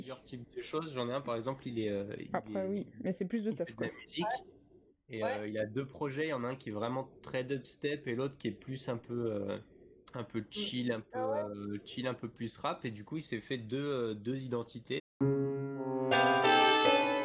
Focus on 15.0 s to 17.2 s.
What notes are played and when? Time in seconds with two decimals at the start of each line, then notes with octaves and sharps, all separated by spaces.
15.21 C#3
15.77 C3
16.11 B3 G4 F5
16.44 D#4 G4 A4
16.85 C#4 D4 B4 C#5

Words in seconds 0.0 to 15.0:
plusieurs types de choses. J'en ai un par exemple, il est. euh, il Après est- oui, mais c'est plus de taf de quoi. la musique. Et Ouais. euh, il a deux projets. Il y en a un qui est vraiment très dubstep et l'autre qui est plus un peu, euh, un peu chill, un peu Ah euh, chill, un peu plus rap. Et du coup, il s'est fait deux, euh, deux identités.